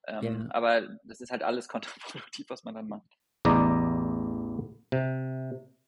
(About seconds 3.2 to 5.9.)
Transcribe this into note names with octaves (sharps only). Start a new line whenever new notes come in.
A1 E2 D5 D#5 A#5
C3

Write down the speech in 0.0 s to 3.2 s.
Ähm, ja. Aber das ist halt alles kontraproduktiv, was man dann macht.